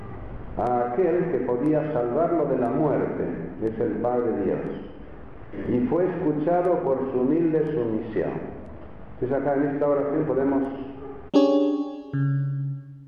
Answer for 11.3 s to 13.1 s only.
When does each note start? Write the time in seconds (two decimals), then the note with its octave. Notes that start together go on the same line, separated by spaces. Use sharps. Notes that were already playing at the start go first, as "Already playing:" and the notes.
11.34 C#4 D4 G4 G#4 C#5
12.13 C#3